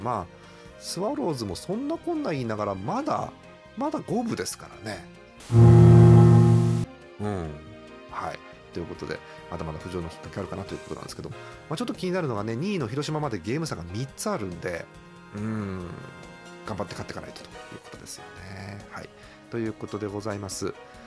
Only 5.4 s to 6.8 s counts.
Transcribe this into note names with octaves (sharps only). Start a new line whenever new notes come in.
E2 A#2